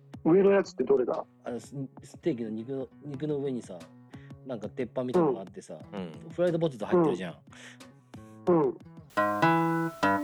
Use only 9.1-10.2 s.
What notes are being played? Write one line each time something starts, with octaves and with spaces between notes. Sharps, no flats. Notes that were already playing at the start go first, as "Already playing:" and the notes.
G#2
E3
G2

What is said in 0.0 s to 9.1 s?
上のやつってどれだ？あのスステーキの肉の肉の上にさなんか鉄板みたいなのがあってさ、うん。フライドポテト入ってるじゃん、うん。